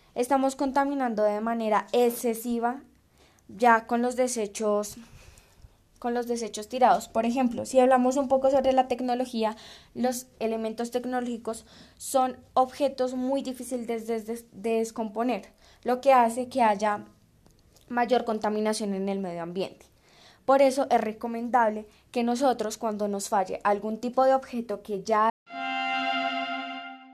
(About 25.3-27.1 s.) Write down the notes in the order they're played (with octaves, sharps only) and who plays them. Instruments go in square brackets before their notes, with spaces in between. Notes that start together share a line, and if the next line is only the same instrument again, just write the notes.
[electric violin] C4 F5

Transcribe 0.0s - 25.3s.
Estamos contaminando de manera excesiva ya con los desechos con los desechos tirados. Por ejemplo, si hablamos un poco sobre la tecnología, los elementos tecnológicos son objetos muy difíciles de, descomponer, lo que hace que haya mayor contaminación en el medio ambiente. Por eso es recomendable que nosotros cuando nos falle algún tipo de objeto que ya